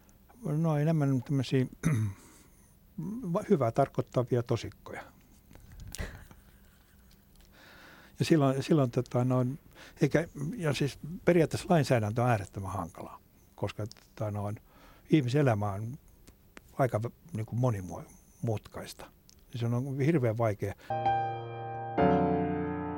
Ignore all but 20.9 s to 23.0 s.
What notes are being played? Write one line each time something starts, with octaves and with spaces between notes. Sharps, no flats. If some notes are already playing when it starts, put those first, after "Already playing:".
Already playing: A#2 D#5 G5
G5
F2 D3 F#3 F5